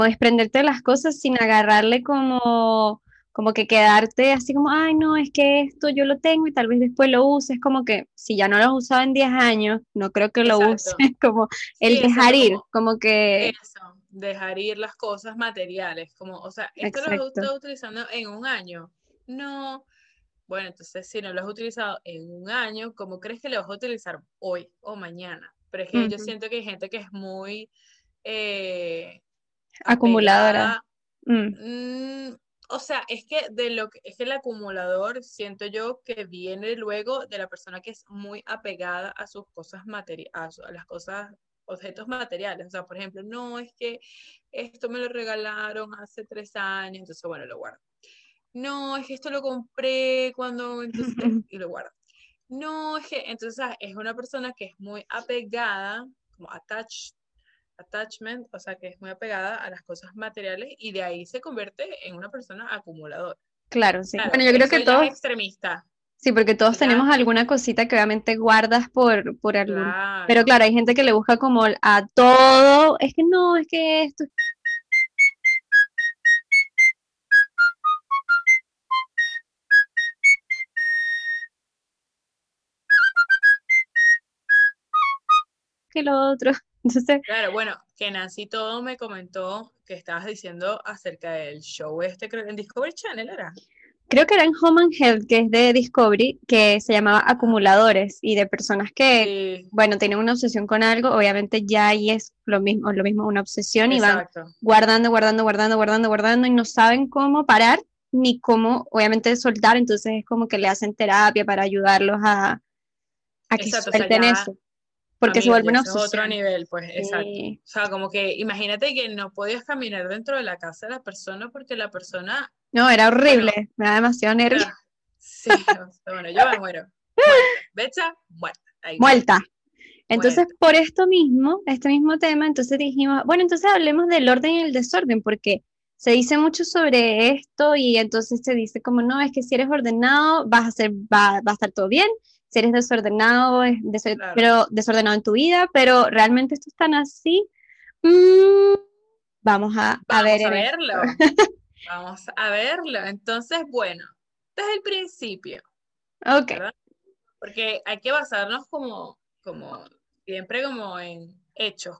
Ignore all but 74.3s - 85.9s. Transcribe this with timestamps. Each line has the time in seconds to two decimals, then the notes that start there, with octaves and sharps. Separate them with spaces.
74.38 A#6
74.65 A#6
74.92 C7
75.18 C#7
75.44 C7
75.72 G#6
75.98 A#6
76.25 A#6
76.52 C#7
76.78 C7
77.31 G#6
77.58 F6
77.84 D#6
78.11 C#6
78.28 F6
78.46 C7
78.91 C6
79.18 A#6
79.71 G#6
79.97 A#6
80.23 C#7
80.50 C7
80.77 A#6
82.90 G#6
82.97 F6
83.03 G6
83.16 F6
83.29 G6
83.43 G#6
83.69 C7
83.96 A#6
84.49 G#6
84.93 D#6
85.02 C#6
85.29 D#6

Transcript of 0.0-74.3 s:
desprenderte de las cosas sin agarrarle como como que quedarte así como, ay, no, es que esto yo lo tengo y tal vez después lo uses, como que si ya no lo has usado en 10 años, no creo que lo uses, como el dejar ir, como, que... Eso, dejar ir las cosas materiales, como, o sea, esto lo has estado utilizando en un año, no, bueno, entonces si no lo has utilizado en un año, ¿cómo crees que lo vas a utilizar hoy o mañana? Pero es que yo siento que hay gente que es muy... Eh, Acumuladora. Mm. O sea, es que de lo que es el acumulador siento yo que viene luego de la persona que es muy apegada a sus cosas materiales, a las cosas, objetos materiales. O sea, por ejemplo, no es que esto me lo regalaron hace tres años, entonces bueno, lo guardo. No, es que esto lo compré cuando, entonces, y lo guardo. No, es que, entonces, es una persona que es muy apegada, como attached attachment, o sea, que es muy apegada a las cosas materiales y de ahí se convierte en una persona acumuladora. Claro, sí. bueno, yo creo que todos... extremista. Sí, porque todos tenemos alguna cosita que obviamente guardas por, por algún... Pero claro, hay gente que le busca como a todo, es que no, es que esto, es